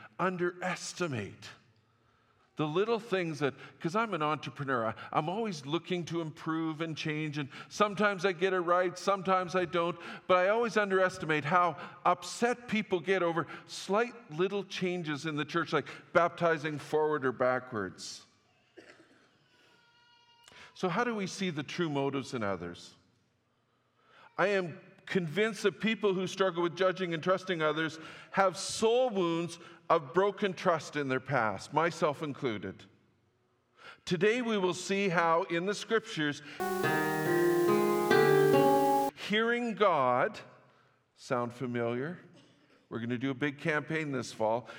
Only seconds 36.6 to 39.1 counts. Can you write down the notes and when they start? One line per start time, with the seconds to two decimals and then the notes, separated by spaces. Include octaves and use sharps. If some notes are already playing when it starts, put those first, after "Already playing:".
Already playing: G3 F#4
36.83 D#3
37.25 F3
37.68 G#3
38.10 D3 G4
38.53 C#4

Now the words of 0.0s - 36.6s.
underestimate the little things that, because I'm an entrepreneur, I, am always looking to improve and change, and sometimes I get it right, sometimes I don't, but I always underestimate how upset people get over slight little changes in the church, like baptizing forward or backwards. So, how do we see the true motives in others? I am convinced that people who struggle with judging and trusting others have soul wounds of broken trust in their past, myself included. Today we will see how in the scriptures,